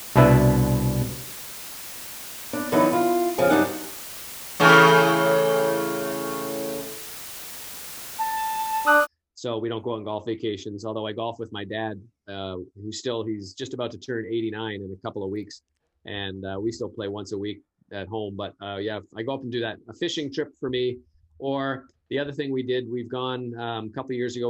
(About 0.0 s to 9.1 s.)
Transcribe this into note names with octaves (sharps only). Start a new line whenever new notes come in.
C2 B2 D4 E4 B4 E5
D4
D3 E3 F#3 B3 D#4 E4
F4
F2 C#3 F3 G#5
G2 F#3 D4 D#4 F#5
A2 C#3 E3
A5
D4 D#6 F#6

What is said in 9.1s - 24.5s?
so we don't go on golf vacations. Although I golf with my dad, uh, who's still he's just about to turn 89 in a couple of weeks and uh, we still play once a week at home. But uh, yeah, I go up and do that. A fishing trip for me, or the other thing we did, we've gone um, a couple years ago.